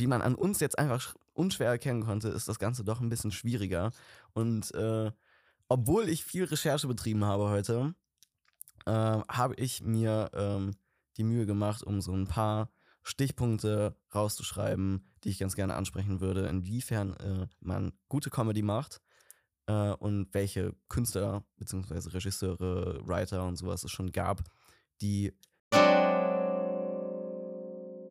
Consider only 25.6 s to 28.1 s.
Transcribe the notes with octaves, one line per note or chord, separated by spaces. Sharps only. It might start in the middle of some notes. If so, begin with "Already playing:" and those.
F#3 G#3 C4 D4 D5